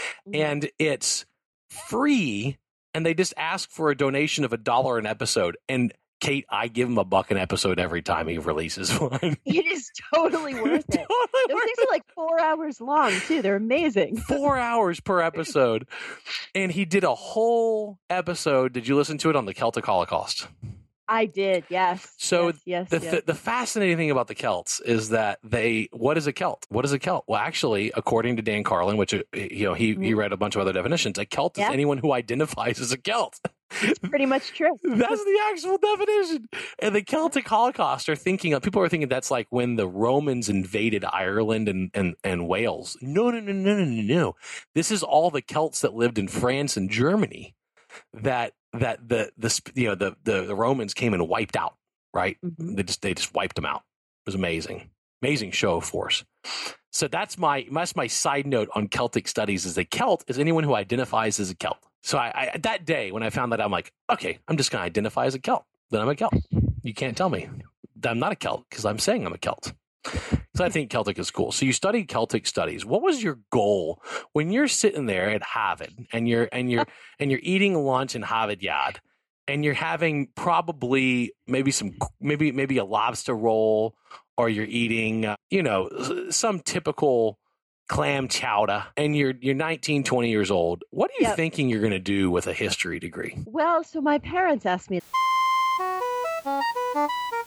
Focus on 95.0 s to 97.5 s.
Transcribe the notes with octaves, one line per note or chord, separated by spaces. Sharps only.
C6
F#4
B4
E5
C#4
A#5
B4
D4
B5
A#4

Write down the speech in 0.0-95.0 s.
mm-hmm. and it's free. And they just ask for a donation of a dollar an episode. And Kate, I give him a buck an episode every time he releases one. It is totally worth it. Totally Those worth things are like four hours long too. They're amazing. four hours per episode. And he did a whole episode. Did you listen to it on the Celtic Holocaust? I did. Yes. So yes, yes, The, yes. th- the fascinating thing about the Celts is that they, what is a Celt? What is a Celt? Well, actually, according to Dan Carlin, which, uh, you know, he, he Mhm. read a bunch of other definitions, a Celt Yeah. is anyone who identifies as a Celt. Pretty much true. That's the actual definition. And the Celtic Holocaust are thinking of people are thinking that's like when the Romans invaded Ireland and, and, and Wales. No, no, no, no, no, no, no. This is all the Celts that lived in France and Germany that that the the you know the the, the Romans came and wiped out, right? Mhm. They just they just wiped them out. It was amazing. Amazing show of force. So that's my that's my side note on Celtic studies is a Celt is anyone who identifies as a Celt. So I, I that day when I found that I'm like, okay, I'm just gonna identify as a Celt. Then I'm a Celt. You can't tell me that I'm not a Celt because I'm saying I'm a Celt. So I think Celtic is cool. So you studied Celtic studies. What was your goal when you're sitting there at Harvard and you're and you're and you're eating lunch in Harvard Yard and you're having probably maybe some maybe maybe a lobster roll or you're eating uh, you know some typical clam chowder and you're you're 19 20 years old what are you Yep. thinking you're going to do with a history degree Well, so my parents asked me